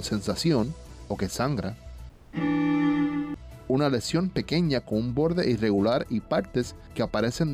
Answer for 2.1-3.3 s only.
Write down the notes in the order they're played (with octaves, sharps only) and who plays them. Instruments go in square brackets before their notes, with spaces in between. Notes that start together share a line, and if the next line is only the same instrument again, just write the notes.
[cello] E3 D4